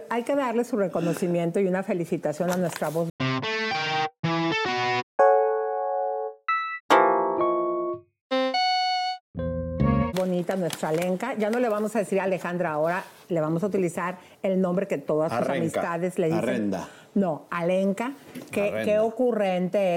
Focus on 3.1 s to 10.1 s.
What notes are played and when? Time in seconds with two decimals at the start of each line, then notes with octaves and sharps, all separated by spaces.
3.20 C3
3.44 A3
3.71 A#4 G5
4.24 E3
4.51 A4
4.66 B3 F#4
5.19 A4 C#5 F#5 G#5
6.48 E6 B6
6.90 E3 F3 A#3 G4 A#5 C#6
7.38 F4 D#5 C#6
8.31 C4
8.54 F#5
9.35 A#1 E2 C5
9.80 C#2 A#3 C#5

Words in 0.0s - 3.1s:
hay que darle su reconocimiento y una felicitación a nuestra voz